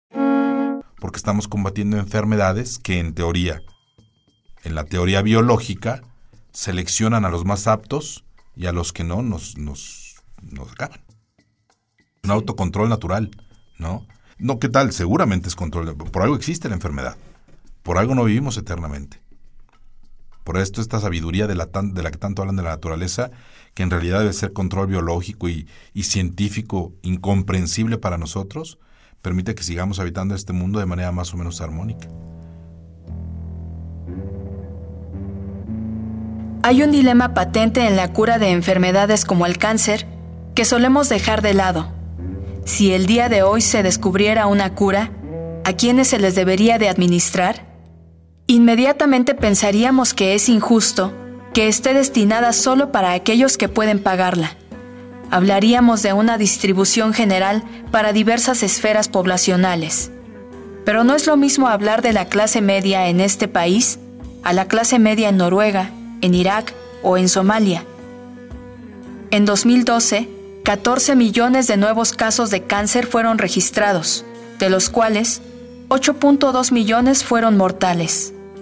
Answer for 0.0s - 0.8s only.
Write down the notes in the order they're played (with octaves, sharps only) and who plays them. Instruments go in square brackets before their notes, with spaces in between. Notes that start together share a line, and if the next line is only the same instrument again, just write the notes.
[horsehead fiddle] A#3 C#4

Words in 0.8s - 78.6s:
Porque estamos combatiendo enfermedades que en teoría, en la teoría biológica, seleccionan a los más aptos y a los que no nos, nos, nos acaban. Un autocontrol natural, ¿no? No, ¿qué tal? Seguramente es control. Por algo existe la enfermedad. Por algo no vivimos eternamente. Por esto esta sabiduría de la, que tanto hablan de la naturaleza, que en realidad debe ser control biológico y, y científico incomprensible para nosotros, permite que sigamos habitando este mundo de manera más o menos armónica. Hay un dilema patente en la cura de enfermedades como el cáncer que solemos dejar de lado. Si el día de hoy se descubriera una cura, ¿a quiénes se les debería de administrar? Inmediatamente pensaríamos que es injusto que esté destinada solo para aquellos que pueden pagarla. Hablaríamos de una distribución general para diversas esferas poblacionales. Pero no es lo mismo hablar de la clase media en este país a la clase media en Noruega, en Irak o en Somalia. En 2012, 14 millones de nuevos casos de cáncer fueron registrados, de los cuales 8.2 millones fueron mortales.